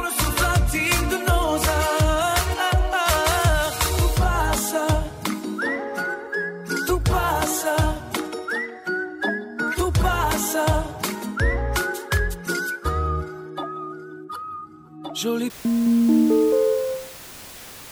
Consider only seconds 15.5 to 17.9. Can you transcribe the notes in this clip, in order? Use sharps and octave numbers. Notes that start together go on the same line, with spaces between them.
A#3
A#3
D#4
A4
C5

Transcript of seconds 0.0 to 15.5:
Jolie